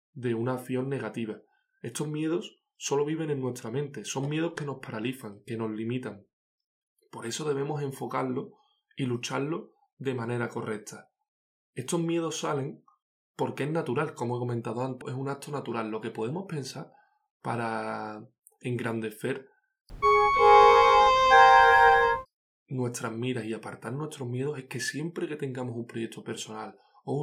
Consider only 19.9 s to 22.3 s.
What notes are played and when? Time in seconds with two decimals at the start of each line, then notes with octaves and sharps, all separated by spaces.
20.02 G#4 C#6
20.39 G#4 A#4 C5 G#5
21.30 A#4 G5 A#5 G#6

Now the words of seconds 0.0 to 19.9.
de una acción negativa. Estos miedos solo viven en nuestra mente, son miedos que nos paralizan, que nos limitan. Por eso debemos enfocarlo y lucharlo de manera correcta. Estos miedos salen porque es natural, como he comentado antes, es un acto natural. Lo que podemos pensar para engrandecer